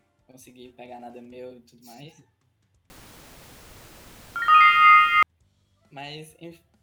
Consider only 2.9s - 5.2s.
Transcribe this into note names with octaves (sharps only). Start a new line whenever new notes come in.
F6
A#6
D#6
D#7
C7